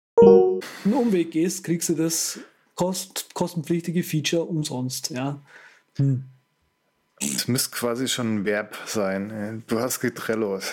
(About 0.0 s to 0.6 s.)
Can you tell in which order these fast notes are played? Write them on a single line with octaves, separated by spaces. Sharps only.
A#4 G3 F#4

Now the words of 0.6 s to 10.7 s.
einen Umweg gehst, kriegst du das kost, kostenpflichtige Feature umsonst. Ja. Es müsste quasi schon ein Verb sein. Du hast getrellot.